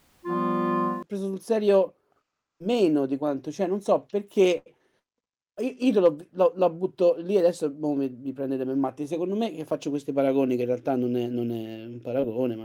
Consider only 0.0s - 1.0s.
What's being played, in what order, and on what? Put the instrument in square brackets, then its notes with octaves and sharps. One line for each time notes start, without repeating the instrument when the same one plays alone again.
[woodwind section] F3 G3 B3 F4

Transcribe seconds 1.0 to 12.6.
preso sul serio meno di quanto... Cioè, non so perché... io, lo, lo- lo butto lì adesso boh, mi, mi prendete per matti. Secondo me che faccio questi paragoni, che in realtà non è, non è un paragone, ma